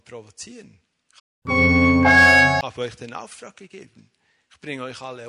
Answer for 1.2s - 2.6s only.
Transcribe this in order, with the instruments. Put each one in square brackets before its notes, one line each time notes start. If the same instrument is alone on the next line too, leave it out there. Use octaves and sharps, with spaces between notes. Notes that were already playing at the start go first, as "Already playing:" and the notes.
[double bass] F2 [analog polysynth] C#3 C4 [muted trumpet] C#6
[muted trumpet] C#5 [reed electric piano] E5 F#5 G#5